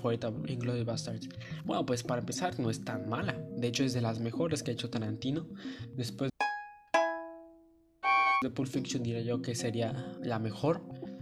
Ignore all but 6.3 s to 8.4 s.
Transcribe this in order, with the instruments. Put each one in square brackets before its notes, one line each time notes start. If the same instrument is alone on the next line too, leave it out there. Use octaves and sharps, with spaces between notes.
[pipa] G#5
E4 G#5
[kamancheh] G5 C#6